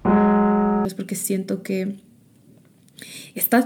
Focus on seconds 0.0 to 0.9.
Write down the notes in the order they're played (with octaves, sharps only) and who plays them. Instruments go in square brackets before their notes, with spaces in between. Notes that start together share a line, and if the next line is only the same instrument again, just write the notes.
[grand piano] F#3 G#3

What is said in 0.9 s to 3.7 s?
es porque siento que está